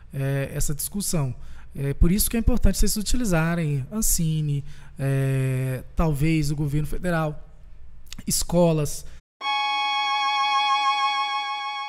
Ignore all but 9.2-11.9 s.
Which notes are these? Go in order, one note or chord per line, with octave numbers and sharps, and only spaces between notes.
G#5 C#6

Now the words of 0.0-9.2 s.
é, essa discussão. É por isso que é importante vocês utilizarem Ancine, é, talvez o governo federal, escolas,